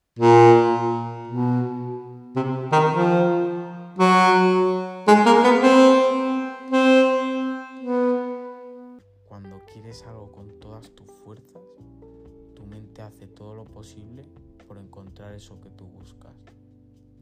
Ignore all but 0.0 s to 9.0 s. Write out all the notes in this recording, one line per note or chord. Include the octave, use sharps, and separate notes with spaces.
A#2
B2
C3
D#3
F3
F#3
G#3
A#3
B3
C4
C4
B3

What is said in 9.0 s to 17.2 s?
cuando quieres algo con todas tus fuerzas, tu mente hace todo lo posible por encontrar eso que tú buscas.